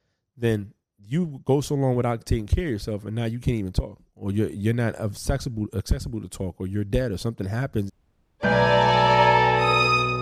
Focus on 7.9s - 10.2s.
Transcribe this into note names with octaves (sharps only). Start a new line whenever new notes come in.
B1 A3 A4 D5 G#5 A#5 G6
D#6